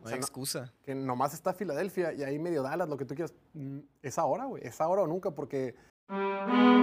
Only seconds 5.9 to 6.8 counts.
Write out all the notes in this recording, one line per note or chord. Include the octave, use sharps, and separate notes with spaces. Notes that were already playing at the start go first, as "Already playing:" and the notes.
G3
G#3 B3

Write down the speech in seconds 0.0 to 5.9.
No hay excusa. que nomás está Filadelfia y ahí medio Dallas, lo que tú quieras. Mm, es ahora, güey. Es ahora o nunca, porque